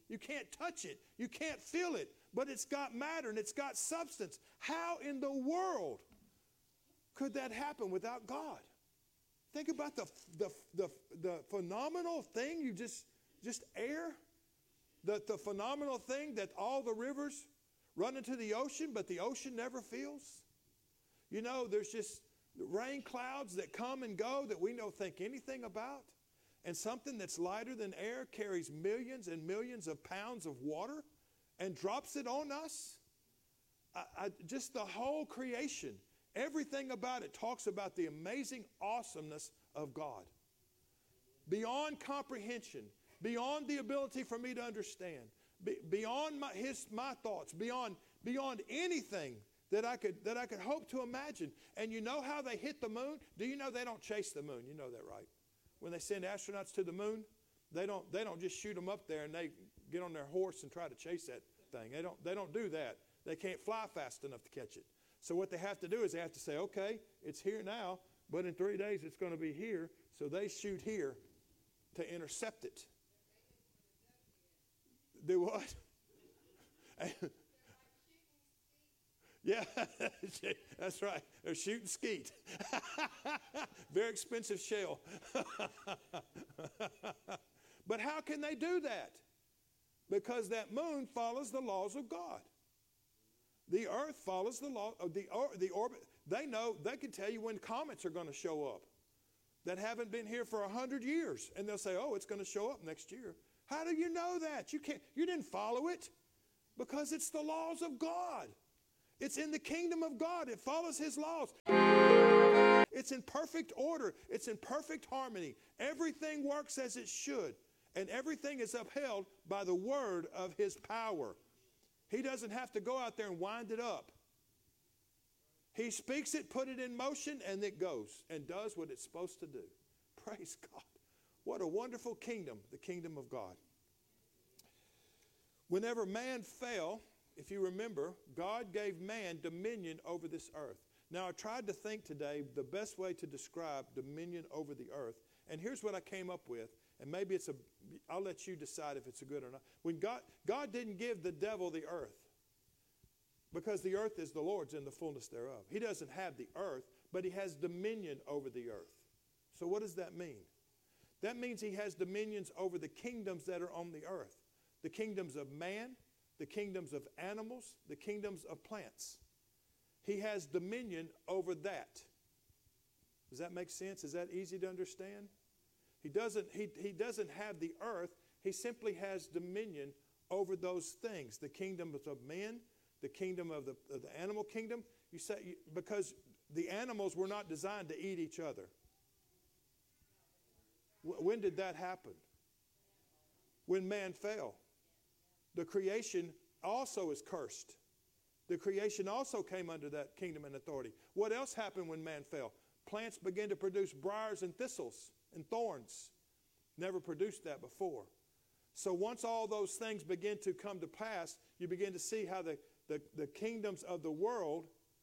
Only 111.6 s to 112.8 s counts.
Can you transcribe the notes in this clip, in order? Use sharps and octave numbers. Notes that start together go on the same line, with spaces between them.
F3 G#3 C4 F4 G4
G#4
G#4 A#4
G#4
G#3 C4 F4 A#4